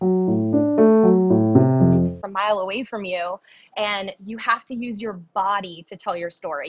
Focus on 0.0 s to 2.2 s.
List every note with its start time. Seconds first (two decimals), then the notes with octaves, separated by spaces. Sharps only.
0.01 F#3
0.28 A2
0.53 D4
0.78 A3
1.03 F#3
1.30 A2
1.55 C3
1.80 F2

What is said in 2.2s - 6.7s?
a mile away from you. And you have to use your body to tell your story.